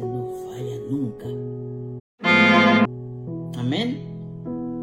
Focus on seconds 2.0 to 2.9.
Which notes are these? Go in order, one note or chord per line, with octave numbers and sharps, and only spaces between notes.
A2 F3 G#3 B3 F4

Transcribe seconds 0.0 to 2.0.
no falla nunca.